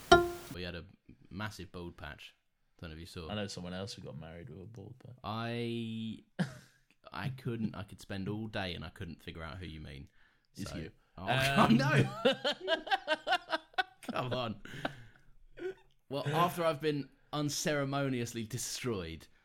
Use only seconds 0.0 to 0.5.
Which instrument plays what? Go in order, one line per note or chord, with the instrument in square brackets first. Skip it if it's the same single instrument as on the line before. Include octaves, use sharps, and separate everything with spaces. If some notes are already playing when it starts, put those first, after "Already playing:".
[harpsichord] F4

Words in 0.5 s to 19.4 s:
He had a massive bald patch. Don't know if you saw. I know someone else who got married with a bald but I I couldn't. I could spend all day and I couldn't figure out who you mean. It's you. Oh, Um, no! Come on. Well, after I've been unceremoniously destroyed,